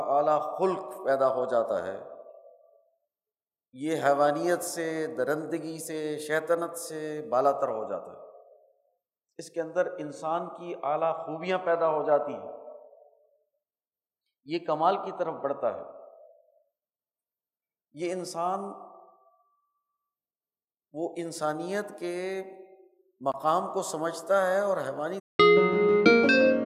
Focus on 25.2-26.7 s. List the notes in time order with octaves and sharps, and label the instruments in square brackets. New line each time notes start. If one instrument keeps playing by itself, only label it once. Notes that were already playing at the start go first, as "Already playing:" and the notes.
[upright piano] F3 [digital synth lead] G#4
[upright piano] F#3
G#3
G#3
[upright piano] A#3 [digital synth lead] A#4
[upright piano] C#4
[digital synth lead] C5
[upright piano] D#4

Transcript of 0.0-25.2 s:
اعلیٰ خلق پیدا ہو جاتا ہے۔ یہ حیوانیت سے، درندگی سے، شیطنت سے بالا تر ہو جاتا ہے۔ اس کے اندر انسان کی اعلیٰ خوبیاں پیدا ہو جاتی ہیں۔ یہ کمال کی طرف بڑھتا ہے۔ یہ انسان، وہ انسانیت کے مقام کو سمجھتا ہے اور حیوانی